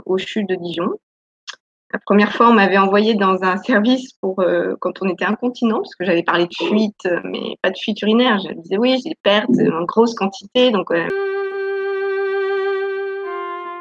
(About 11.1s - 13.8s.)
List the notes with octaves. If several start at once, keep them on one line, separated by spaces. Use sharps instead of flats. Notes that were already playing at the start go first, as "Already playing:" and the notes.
Already playing: G4
G4
F4